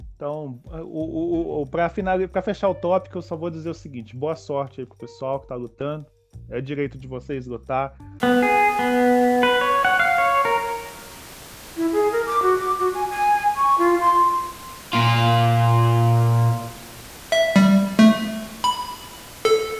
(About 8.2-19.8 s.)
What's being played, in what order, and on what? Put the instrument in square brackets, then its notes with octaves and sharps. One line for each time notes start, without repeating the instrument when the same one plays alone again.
[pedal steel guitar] B3
G#4
B3
B4
C#5
F#5
F5
C#5
A#4
[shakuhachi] E4
G#4
A#4
D6
F#4
D6
F#4
G#5
G#5
C#6
F4
C6
[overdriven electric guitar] A#2 F4
[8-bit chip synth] E5
G3
A3
B5
A4